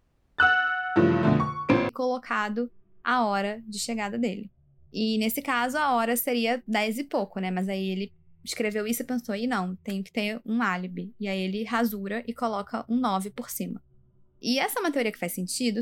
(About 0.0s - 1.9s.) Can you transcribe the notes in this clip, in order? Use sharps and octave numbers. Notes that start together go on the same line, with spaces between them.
F#5 E6 F#6 A6
G2 C#3 E3 F3 A3
F2 B2 D3 A3
C#6
A1 A#2 C4 C5 C#5 D7